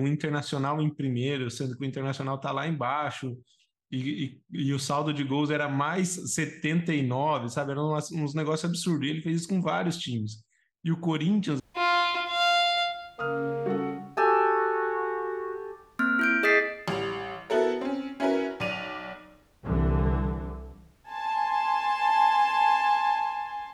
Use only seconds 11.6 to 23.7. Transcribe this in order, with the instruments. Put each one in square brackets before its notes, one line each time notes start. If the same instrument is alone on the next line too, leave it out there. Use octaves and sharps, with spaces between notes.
[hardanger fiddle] F4
F5
[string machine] C#3 [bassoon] A#3 [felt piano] D#6 F6
[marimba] G3 C#4 [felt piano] F#4 A4 F#5
[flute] F#4 [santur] G4 A4 G#5
[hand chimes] A#3 C4 F6
E4 G6 D7
G#4 D#5 D#6 A6 B6 C7
[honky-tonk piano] A1 G3 F7
B3 E4 F#4 A4 A#4
C4 C#4
C#4 E4 F#4 A#4 B4
B1 D5 D#7 F7
[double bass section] C2 D3 E3
[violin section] G#5 A5 C6